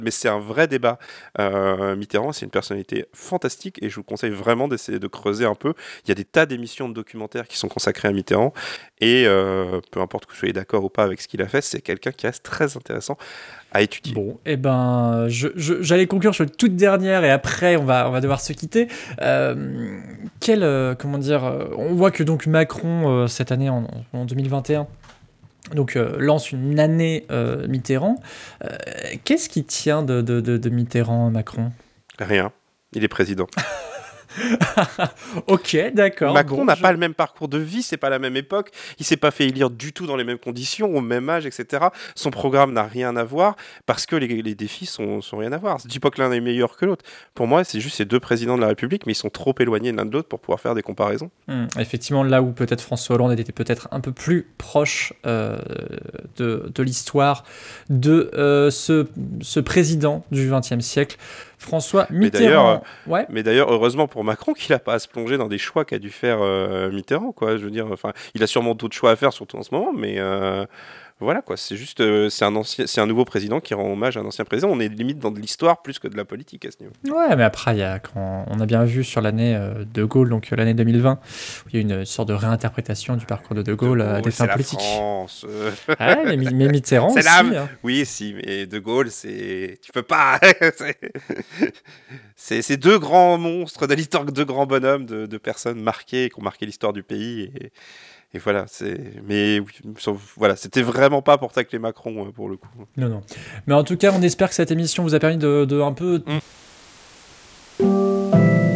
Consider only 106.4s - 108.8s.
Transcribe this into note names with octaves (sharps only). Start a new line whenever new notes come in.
G3 A#3 G4
A#2 D3 E3 F3 G3 E5